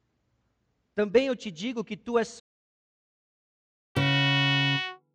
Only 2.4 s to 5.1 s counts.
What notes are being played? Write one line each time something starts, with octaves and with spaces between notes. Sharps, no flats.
C#3 F#4